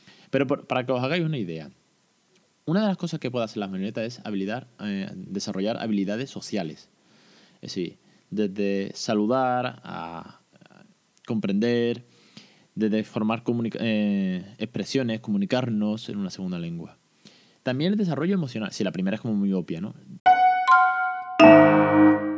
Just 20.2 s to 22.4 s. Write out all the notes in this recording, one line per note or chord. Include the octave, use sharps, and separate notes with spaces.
F#5
C6 F6
G#2 D#3 D#4 E5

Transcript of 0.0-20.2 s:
Pero para que os hagáis una idea, una de las cosas que puede hacer la marioneta es habilidad, desarrollar habilidades sociales. Es decir, desde saludar a, comprender, desde formar expresiones, comunicarnos en una segunda lengua. También el desarrollo emocional. Si la primera es como muy obvia, ¿no?